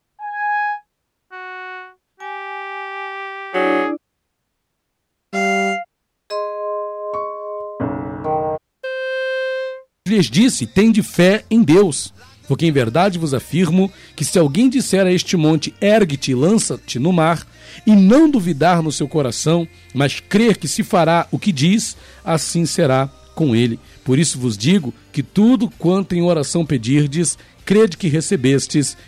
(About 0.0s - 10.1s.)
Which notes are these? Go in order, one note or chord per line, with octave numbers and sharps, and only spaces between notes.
G#5
F#4
G4 G#5
F#3 D4 E4 G#4 D5
G3 F5
G#4 D#5 C6
C#6
F#1 B1
D#3
C5